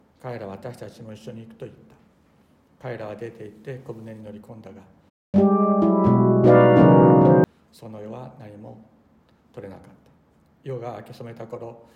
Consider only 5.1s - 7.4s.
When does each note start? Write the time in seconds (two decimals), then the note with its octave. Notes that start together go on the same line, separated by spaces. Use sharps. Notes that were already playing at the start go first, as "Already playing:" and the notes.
5.34 G3 G#3 G4
5.82 F#3 E4
6.04 B2 G#3 F#4
6.44 B2 D#4 F#4 B4 D5 F5
6.76 C#3 E3 F#3 A#3 C#4 D#4
7.21 D#3 C5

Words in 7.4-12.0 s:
その世は何も取れなかった。夜が明け染めた頃